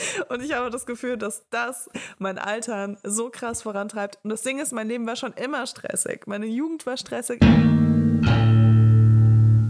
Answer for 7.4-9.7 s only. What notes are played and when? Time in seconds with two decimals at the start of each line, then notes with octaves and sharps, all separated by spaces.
7.42 G2 D#3 A3 A#3
8.22 D2 A2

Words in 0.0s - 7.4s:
Und ich habe das Gefühl, dass das mein Altern so krass vorantreibt. Und das Ding ist, mein Leben war schon immer stressig. Meine Jugend war stressig.